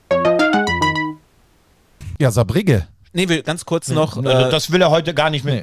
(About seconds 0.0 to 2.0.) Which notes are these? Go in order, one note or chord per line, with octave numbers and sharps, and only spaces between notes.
F2 C#5
F3 D#5
D#4 F5
G#3 F#5
F2 B5
D#3 B5
B5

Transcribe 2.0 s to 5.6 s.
ja, Sabrigge. Nee, will ganz kurz noch. Äh, das will er heute gar nicht mit nee.